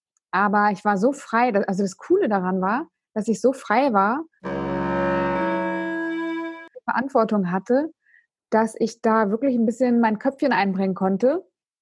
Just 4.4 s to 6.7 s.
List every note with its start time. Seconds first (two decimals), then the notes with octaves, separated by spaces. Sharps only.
4.44 C#2 F#3
5.35 E4